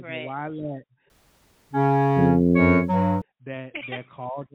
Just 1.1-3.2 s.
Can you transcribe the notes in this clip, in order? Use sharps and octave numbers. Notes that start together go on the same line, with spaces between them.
C#3 C#4
F2
F#2 C#5
G2 F#3